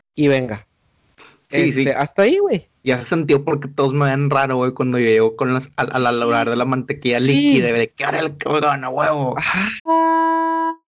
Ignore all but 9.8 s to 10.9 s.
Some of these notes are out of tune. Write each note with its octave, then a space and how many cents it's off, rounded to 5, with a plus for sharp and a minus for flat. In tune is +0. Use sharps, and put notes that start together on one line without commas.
E4 -15